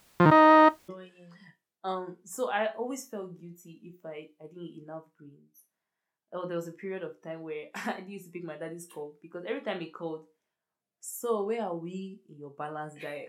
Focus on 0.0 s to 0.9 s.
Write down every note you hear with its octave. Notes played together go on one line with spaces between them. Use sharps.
F3
D#3
D#4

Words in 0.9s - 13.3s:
annoying. Um, so I always felt guilty if I, I didn't eat enough greens. Oh, there was a period of time where I used to pick my daddy's call because every time he called, so where are we in your balanced diet?